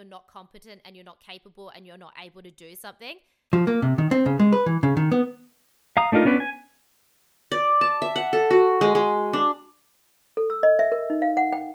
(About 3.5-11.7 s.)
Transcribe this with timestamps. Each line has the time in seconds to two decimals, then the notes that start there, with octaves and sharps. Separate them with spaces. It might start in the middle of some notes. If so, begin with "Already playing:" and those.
3.53 F3
3.67 A#3
3.82 C3
3.98 D#3
4.11 C4
4.26 C#3
4.39 G#3
4.53 B4
4.66 E3
4.83 C#3
4.97 D#3
5.12 B3
5.97 F5 A#5 D#6
6.12 A3 D4 D#4 F4 A#4
6.25 B3 C#4 D4 B4
6.40 G#5
7.52 D5
7.81 A5
8.02 E5
8.16 F#5
8.33 A4
8.51 F#4
8.81 G#3
8.95 G#3
9.33 D4
10.37 A4
10.50 E6
10.63 D#5
10.79 E5
10.92 A#4
11.10 D#4
11.22 F5
11.37 F#5
11.53 G5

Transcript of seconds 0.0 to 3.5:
not competent and you're not capable and you're not able to do something.